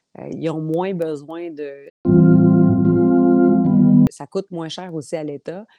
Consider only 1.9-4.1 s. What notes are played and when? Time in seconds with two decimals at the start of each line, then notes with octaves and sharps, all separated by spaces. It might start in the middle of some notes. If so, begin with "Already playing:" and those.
2.05 A2 E3 G3 C4 F4
2.85 F3 G#3 C4 F4
3.65 D#3 G3 B3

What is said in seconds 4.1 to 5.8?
Ça coûte moins cher aussi à l'État.